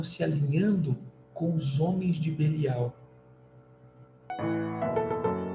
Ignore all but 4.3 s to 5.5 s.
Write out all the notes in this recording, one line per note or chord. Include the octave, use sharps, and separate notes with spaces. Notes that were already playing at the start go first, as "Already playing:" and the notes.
Already playing: F#5
A1 A2 E3
F#1 E2 B2 E5
A4
A4
F#1 F#2 F#3 A4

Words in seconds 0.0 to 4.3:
se alinhando com os homens de Belial.